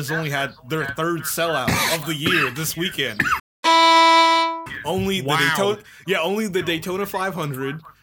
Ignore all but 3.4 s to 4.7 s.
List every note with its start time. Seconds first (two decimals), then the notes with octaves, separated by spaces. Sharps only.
3.64 E4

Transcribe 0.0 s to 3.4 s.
has only had their third sellout of the year this weekend.